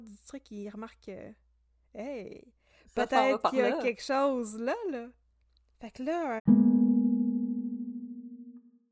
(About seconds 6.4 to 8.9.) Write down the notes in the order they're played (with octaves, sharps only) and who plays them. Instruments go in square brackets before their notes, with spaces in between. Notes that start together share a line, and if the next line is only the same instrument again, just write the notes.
[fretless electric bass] G#3 A#3 B3